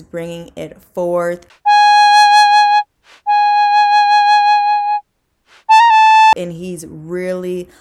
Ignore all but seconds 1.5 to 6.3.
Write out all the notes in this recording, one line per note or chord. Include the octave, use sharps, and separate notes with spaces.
G#5
G#5
A5
A#5
A5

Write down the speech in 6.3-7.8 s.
and He's really